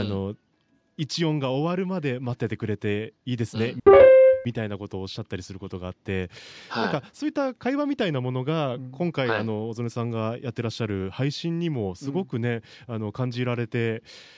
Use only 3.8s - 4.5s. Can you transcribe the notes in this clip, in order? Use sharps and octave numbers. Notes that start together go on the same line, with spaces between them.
G4
C#5
C5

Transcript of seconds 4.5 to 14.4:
みたいなことをおっしゃったりすることがあって、はい。なんかそういった会話みたいなものがうん。今回、はい。あの小曽根さんがやってらっしゃる配信にもすごくね、あの感じられて